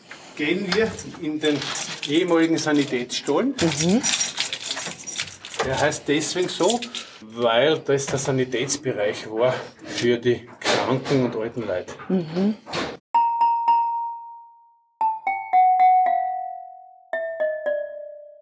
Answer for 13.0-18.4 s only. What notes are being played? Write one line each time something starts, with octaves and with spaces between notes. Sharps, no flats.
A#5
A#5
A#5
A5
G5
F#5
F#5
F5
E5
D#5
D5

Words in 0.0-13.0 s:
gehen wir in den ehemaligen Sanitätsstollen. Mhm. Der heißt deswegen so, weil das der Sanitätsbereich war für die Kranken und alten Leute.